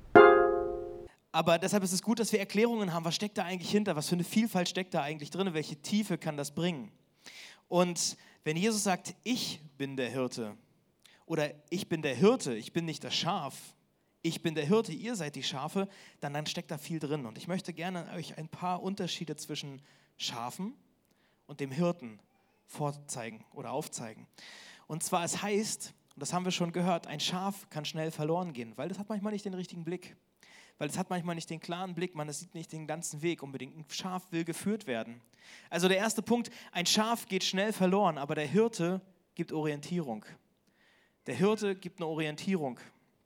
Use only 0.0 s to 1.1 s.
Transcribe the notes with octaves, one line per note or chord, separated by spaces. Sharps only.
F4 G4 G#4 C5 F5